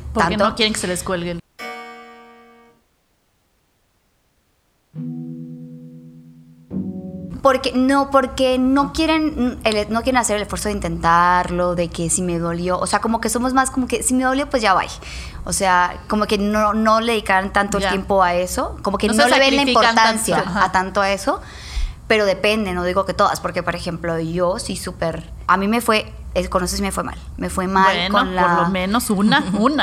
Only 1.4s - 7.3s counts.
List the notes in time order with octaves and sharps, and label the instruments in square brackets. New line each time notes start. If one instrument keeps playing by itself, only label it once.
[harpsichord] A#3 D#4 D5 E5 F#5
[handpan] D#3 E3 B3
[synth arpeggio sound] E2 G2 [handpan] F#3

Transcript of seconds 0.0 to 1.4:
Porque tanto. no quieren que se les cuelgue el...